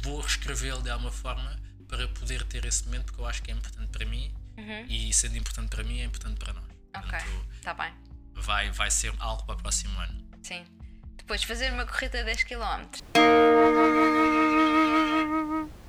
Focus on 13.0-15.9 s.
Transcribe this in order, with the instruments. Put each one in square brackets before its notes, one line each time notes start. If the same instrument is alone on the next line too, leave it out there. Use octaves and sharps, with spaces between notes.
[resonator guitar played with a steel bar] A#3 [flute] D#4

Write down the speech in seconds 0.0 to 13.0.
Vou reescrevê-lo de alguma forma para poder ter esse momento, porque eu acho que é importante para mim e sendo importante para mim, é importante para nós. Uhum. Ok, está bem. vai, vai ser algo para o próximo ano. Sim. Depois, fazer uma corrida de 10 km.